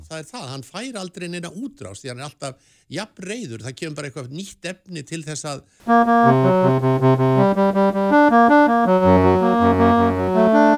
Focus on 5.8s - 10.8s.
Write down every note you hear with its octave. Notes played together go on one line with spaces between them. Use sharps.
A#3
A#3
C3
F#3
C3
C3
C3
C3
G3
G3
G3
G3
D4
A#3
D4
A#3
F#3
F#2
F#3
A#3
F#2
A#3
F#2
F#3
A3
D4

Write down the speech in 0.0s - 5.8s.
það er það hann fær aldrei neina útrást því hann er alltaf jafn reyður, það kemur bara eitthvað nýtt efni til þess að,